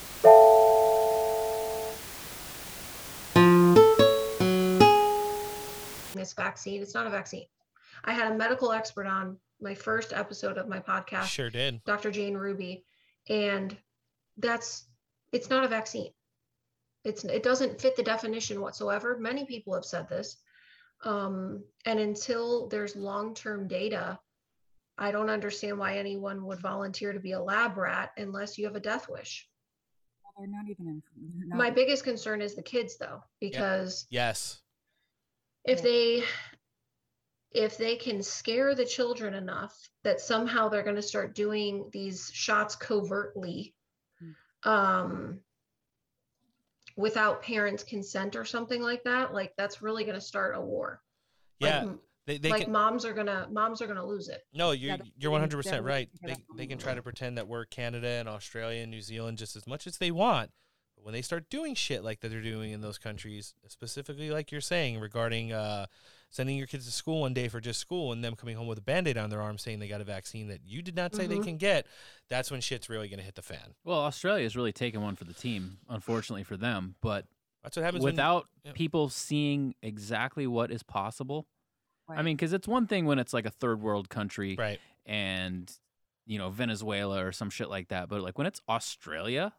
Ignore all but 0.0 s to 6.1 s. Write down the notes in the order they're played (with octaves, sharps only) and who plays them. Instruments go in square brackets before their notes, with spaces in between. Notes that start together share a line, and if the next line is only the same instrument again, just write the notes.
[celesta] A4 C#5 E5 F5 G5 A5
[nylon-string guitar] F3
A4
C#5
F#3
G#4